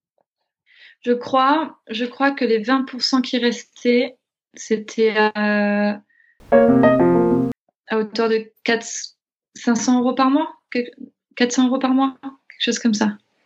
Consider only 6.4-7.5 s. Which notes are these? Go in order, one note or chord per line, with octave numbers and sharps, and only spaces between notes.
A#3 C#5
C3
C3 D#5
F3
A#3
C3